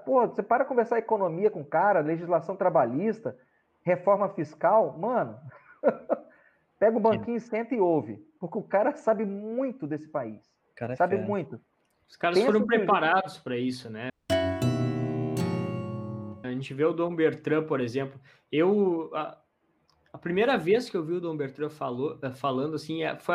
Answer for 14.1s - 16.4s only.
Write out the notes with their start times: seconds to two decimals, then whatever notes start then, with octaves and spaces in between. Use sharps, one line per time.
14.30 F#2 C#4 E4 F#4
14.62 D#2 B2 E5
15.37 G#2 F3 C#5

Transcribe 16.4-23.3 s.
A gente vê o Dom Bertrand, por exemplo. Eu. A, a primeira vez que eu vi o Dom Bertrand falou, eh, falando assim, é- foi